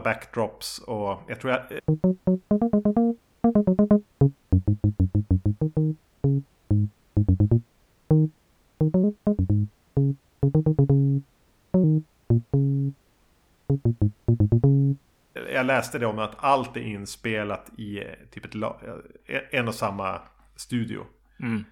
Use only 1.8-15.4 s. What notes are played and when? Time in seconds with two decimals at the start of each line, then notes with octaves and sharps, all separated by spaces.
1.88 D#3
2.04 F#3
2.27 F#3
2.51 G#3
2.62 A#3
2.73 G#3
2.85 G#3
2.97 A#3
3.44 A#3
3.55 G#3
3.67 F#3
3.79 G#3
3.91 G#3
4.21 C#3
4.53 F#2
4.68 G#2
4.84 G#2
5.00 F#2
5.15 G#2
5.31 F#2
5.46 G#2
5.62 D#3
5.77 D#3
6.24 C#3
6.71 G#2
7.17 G#2
7.29 F#2
7.40 G#2
7.52 A#2
8.11 D#3
8.81 D#3
8.94 F#3
9.04 G#3
9.27 G#3
9.39 F#2
9.50 G#2
9.97 C#3
10.43 C#3
10.55 D#3
10.66 D#3
10.79 C#3
10.90 C#3
11.74 F#3
11.84 D#3
12.30 A#2
12.54 C#3
13.70 C#3
13.85 A#2
14.02 G#2
14.28 A#2
14.40 G#2
14.52 A#2
14.64 C#3